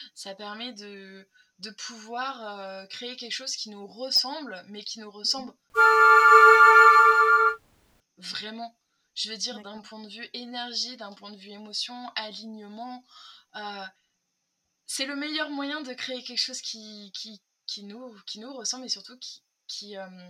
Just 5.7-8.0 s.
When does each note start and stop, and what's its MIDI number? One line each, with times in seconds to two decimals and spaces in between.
5.76 7.50 69
5.76 7.50 86
5.76 7.50 89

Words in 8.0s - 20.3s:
vraiment. Je veux dire, d'un point de vue énergie, d'un point de vue émotion, alignement. Euh, c'est le meilleur moyen de créer quelque chose qui, qui, qui, nous, qui nous ressemble et surtout qui, qui euh,